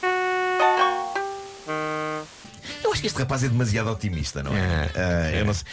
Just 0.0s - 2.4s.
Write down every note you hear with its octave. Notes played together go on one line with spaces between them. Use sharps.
F#4
D#5 F#5 A5
A#3 G5 C#6
G4
D#3